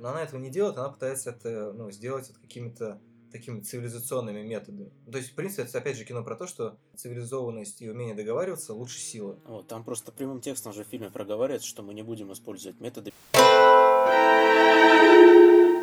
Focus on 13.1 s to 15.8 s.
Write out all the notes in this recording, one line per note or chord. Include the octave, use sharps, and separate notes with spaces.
A3 C4 B4
E4 G5 A#5
F4 G#4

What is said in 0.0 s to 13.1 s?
Но она этого не делает, она пытается это, ну, сделать вот какими-то такими цивилизационными методами. То есть, в принципе, это опять же кино про то, что цивилизованность и умение договариваться лучше силы. Вот, там просто прямым текстом же в фильме проговаривается, что мы не будем использовать методы